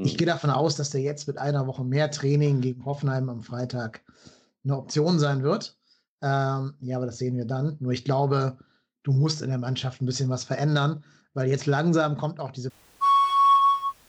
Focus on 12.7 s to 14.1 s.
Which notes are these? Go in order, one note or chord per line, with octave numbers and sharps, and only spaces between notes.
C#6